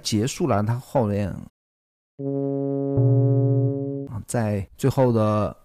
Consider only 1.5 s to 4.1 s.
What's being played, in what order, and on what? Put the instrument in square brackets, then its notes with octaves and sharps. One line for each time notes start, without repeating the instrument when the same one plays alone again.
[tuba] C#3
[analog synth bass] B2